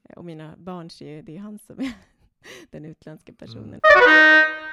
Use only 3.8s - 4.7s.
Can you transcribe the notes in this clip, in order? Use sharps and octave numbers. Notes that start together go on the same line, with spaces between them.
D#5
D5
F#4
B4
D#4